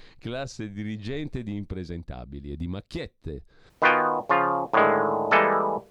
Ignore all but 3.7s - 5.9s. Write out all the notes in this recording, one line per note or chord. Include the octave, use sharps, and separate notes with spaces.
D#3 B3 F4 F#4 G5 G#5
C#3 F3 F4
A2 D3 D#3 G#3
E3 G3 G#3 A#3 A4 D#5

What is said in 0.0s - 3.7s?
classe dirigente di impresentabili e di macchiette,